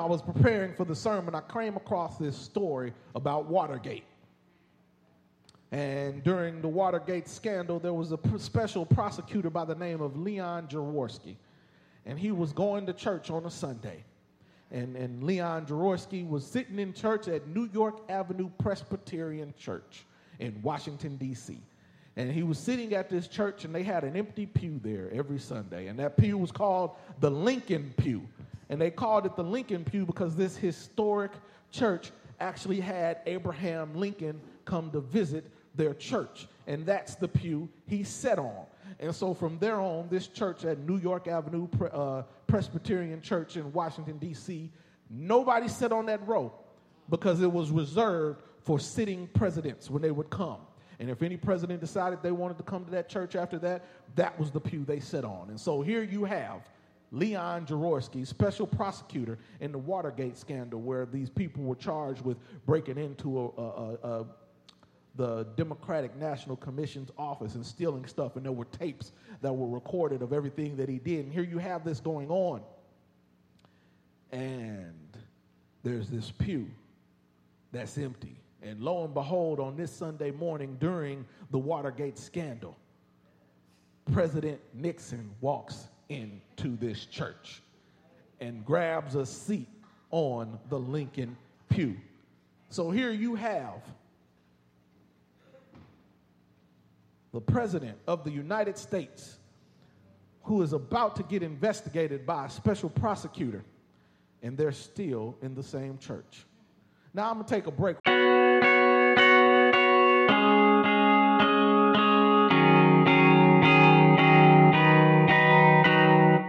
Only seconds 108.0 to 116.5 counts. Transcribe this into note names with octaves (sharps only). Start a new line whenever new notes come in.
B3 F#4 C#5
B3 F#4 C#5
B3 F#4 C#5
B3 F#4 C#5
G#3 C#4 G#4
G#3 C#4 G#4
G#3 C#4 G#4
G#3 C#4 G#4
D#3 F#3 C#4 G#4
D#3 F#3 C#4 G#4
D#3 F#3 C#4 G#4
D#3 F#3 C#4 G#4
D#3 F#3 D#4 B4
D#3 F#3 D#4 B4
D#3 F#3 D#4 B4